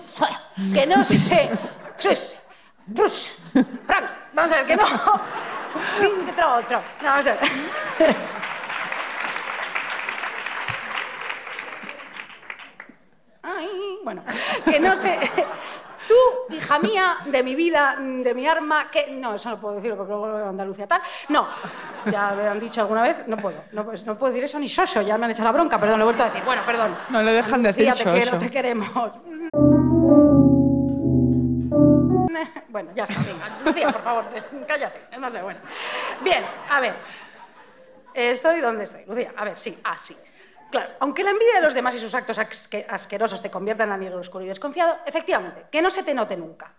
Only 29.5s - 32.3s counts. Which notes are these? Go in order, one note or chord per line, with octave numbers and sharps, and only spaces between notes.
E2 C3 E3 D4
D#4
E4
C#4
D4
E2 C3 E3 C#4
E2 C3 E3
E2 C3 E3 D4
F#4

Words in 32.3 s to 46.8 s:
Bueno, ya está, venga. Lucía, por favor, cállate. No sé, bueno. Bien, a ver. Estoy donde estoy. Lucía, a ver, sí, así. Claro, aunque la envidia de los demás y sus actos asque- asquerosos te conviertan en alguien oscuro y desconfiado, efectivamente, que no se te note nunca.